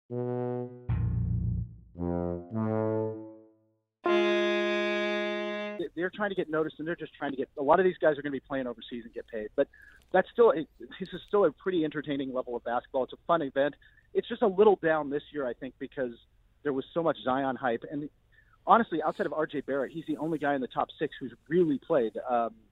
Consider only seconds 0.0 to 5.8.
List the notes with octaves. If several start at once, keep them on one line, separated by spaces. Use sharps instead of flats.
B2
A#1 F2 A2 D#3
F2
A2
G#3 F4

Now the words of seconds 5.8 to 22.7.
they're trying to get noticed, and they're just trying to get. A lot of these guys are going to be playing overseas and get paid, but that's still, this is still a pretty entertaining level of basketball. It's a fun event it's just a little down this year, I think, because there was so much Zion hype. And honestly, outside of RJ Barrett, he's the only guy in the top six who's really played um,